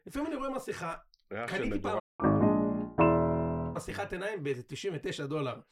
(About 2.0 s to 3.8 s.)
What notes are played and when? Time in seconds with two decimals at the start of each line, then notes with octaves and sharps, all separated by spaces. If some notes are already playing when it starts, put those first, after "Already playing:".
2.20 G#1 G#2 D6
2.40 A#1 G#3 D4 D#5
2.98 E1 E4 D5 C6 E7